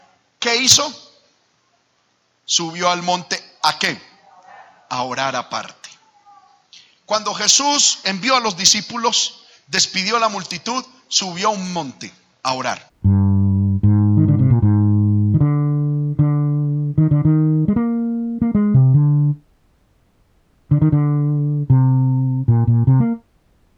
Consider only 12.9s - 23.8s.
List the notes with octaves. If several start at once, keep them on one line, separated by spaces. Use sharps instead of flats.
G2
G#2
D#3
D3
C3
A#2
G#2
D#3
D3
D3
D#3
D3
D#3
G#3
A#3
A#3
G#3
C3
D3
D3
D#3
D3
C3
A#2
A#2
C3
A#3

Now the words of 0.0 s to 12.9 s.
¿Qué hizo? Subió al monte. ¿A qué? A orar aparte. Cuando Jesús envió a los discípulos, despidió a la multitud, subió a un monte a orar.